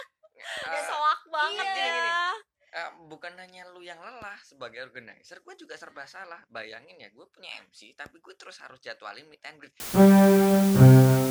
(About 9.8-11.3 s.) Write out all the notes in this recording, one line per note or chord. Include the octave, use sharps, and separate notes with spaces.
G3
C3